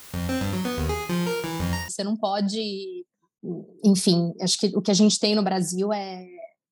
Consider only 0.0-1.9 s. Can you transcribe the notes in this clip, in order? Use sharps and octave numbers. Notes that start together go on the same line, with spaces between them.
F2
C4
G2
F#3
B3
D#2
G#4
F3
A#4
E3
F2
A#5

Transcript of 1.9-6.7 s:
Você não pode. Enfim, acho que o que a gente tem no Brasil é.